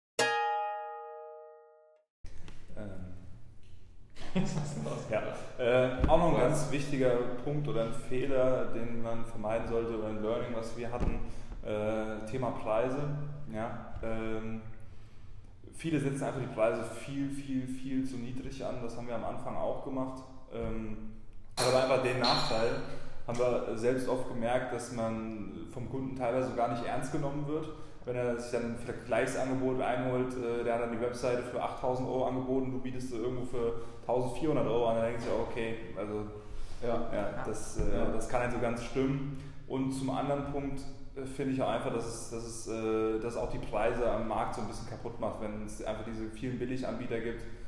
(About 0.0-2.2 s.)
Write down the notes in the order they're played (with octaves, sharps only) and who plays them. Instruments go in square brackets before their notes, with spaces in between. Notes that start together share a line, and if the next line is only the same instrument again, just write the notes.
[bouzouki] A#4 D#5 G#5